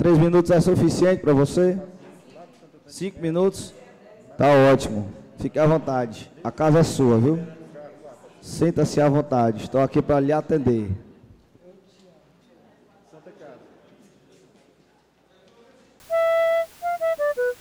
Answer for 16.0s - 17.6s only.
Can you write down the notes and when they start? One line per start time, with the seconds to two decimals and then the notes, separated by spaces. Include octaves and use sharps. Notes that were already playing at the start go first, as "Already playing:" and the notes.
16.11 E5
16.83 F5
17.00 E5
17.18 D5
17.37 B4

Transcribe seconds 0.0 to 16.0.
Três minutos é suficiente para você? Cinco minutos? Tá ótimo. Fique à vontade. A casa é sua, viu? Sinta-se à vontade. Estou aqui para lhe atender.